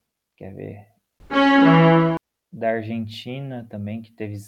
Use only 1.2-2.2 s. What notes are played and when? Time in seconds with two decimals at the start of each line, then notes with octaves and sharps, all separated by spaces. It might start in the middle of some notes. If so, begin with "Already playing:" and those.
1.33 C#4
1.64 E3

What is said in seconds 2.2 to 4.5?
Da Argentina também, que teve.